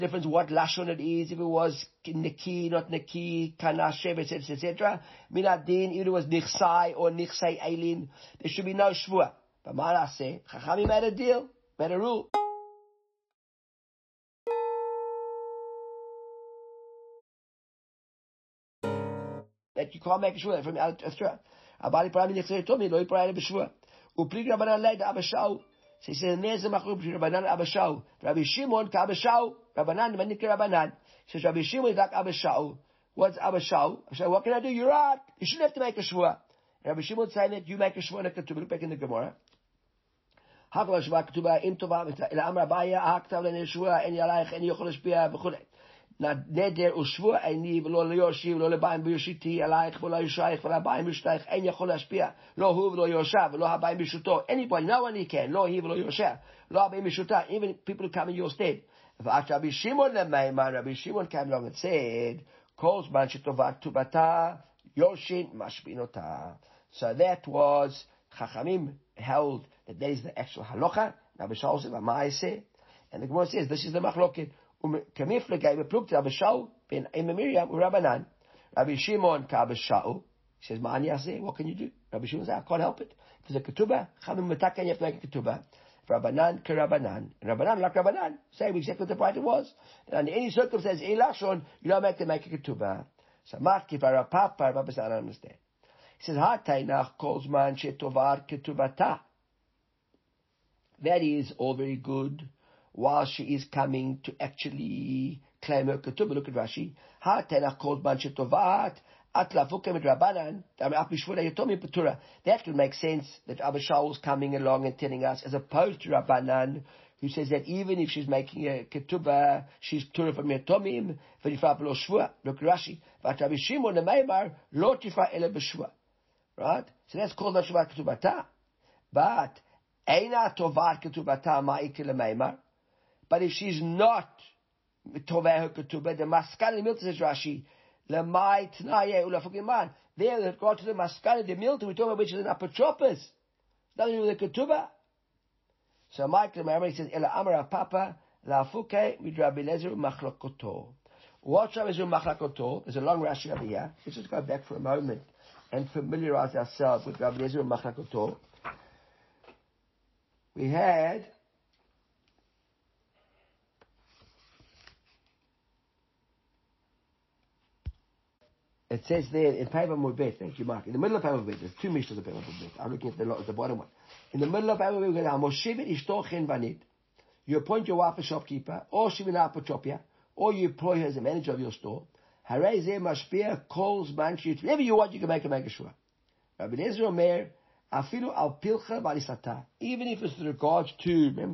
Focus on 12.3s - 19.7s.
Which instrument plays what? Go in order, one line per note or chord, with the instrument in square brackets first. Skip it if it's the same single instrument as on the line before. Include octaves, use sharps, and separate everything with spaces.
[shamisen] G#4
[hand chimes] A#4 A5
[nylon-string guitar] G#2 C#3 D4 A#4 B4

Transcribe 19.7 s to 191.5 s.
that you can't make a shvua from out of Torah. Abali parami nichsai tomi, lo yiparayim b'shvua. Upli Rabbanan leid Abishao, so he said, there's a machlok between Rabbanan and Abishau. Rabbi Shimon to Abishau. Rabbanan, manik Rabbanan. says, Rabbi Shimon is like Abishau. What's Abishau? Abishau, what can I do? You're right. You shouldn't have to make a shvua. Rabbi Shimon saying that you make a shvua and a ketubah. Look back in the Gemara. Hakla shvua ketubah im tovah. Ila amra baya lene shvua en yalaych en yochol shpia. נדר ושבוע איני ולא ליורשי ולא לביים ביושיתי עלייך ולא יושייך ולא הביים ביושתייך אין יכול להשפיע לא הוא ולא יורשה ולא הביים בישותו anybody no one can לא היא ולא יורשה לא הביים בישותה even people come in your state ועד שרבי שמעון למימר רבי שמעון came along and said כל זמן שטובה כתובתה יורשין משבין אותה so that was חכמים held that that is the actual halacha Rabbi Shaul said Ma'aseh and the Gemara says this is the machloket um, Kamiflegai beplukta abishau ben ememiryam urabanan. Rabbi Shimon kabishau. He says, Ma'ani Yaseh, what can you do? Rabbi Shimon says, I can't help it. There's a ketubah. Chamim matakan, you have to make a ketubah. Rabbanan kerabanan. Rabbanan like Rabbanan. Say exactly what the price was. And under any circumstance, elashon, you don't make to make a ketubah. So kifara papa, Rabbi says, I don't understand. He says, Ha tainach calls man shetovar ketubata. That is all very good while she is coming to actually claim her ketubah. Look at Rashi. Ha called ban rabbanan. That can make sense that Abba Shaul is coming along and telling us, as opposed to Rabbanan, who says that even if she's making a ketubah, she's ptura from yatomim, v'nifra below shvua. Look Rashi. Vat Shimon nemeimar, lo tifra ele b'shvua. Right? So that's called Nashvat ketubata. But, Eina tovar ketubata ma'ikil lemeimar. But if she's not toveh ketubah, the maskal milta says Rashi, lemai tnaye ulafukiman. There, they've got to the maskal, the milta we talk about, which is an apotropos. Nothing to do with the ketubah. So Michael Mamre says, Ela Amara Papa, Lafuke, Midrabi Lezer Machlakoto. What Rabbi Lezer Machlakoto? There's a long Rashi over here. Let's just go back for a moment and familiarize ourselves with Rabbi Lezer Machlakoto. We had it says there in Pava Mudbet, thank you, Mark. In the middle of Pava Mudbet, there's two missions of Pava Mudbet. I'm looking at the, the bottom one. In the middle of Pava Mudbet, Moshe Ishto Chen Vanit. You appoint your wife a shopkeeper, or Shivina Apotropia, or you employ her as a manager of your store. Harei Zeh Mashpia calls Banshit. Whatever you want, you can make a make a shua. Rabbi Nezer Omer, Afilu al pilcha barisata. Even if it's with regards to, remember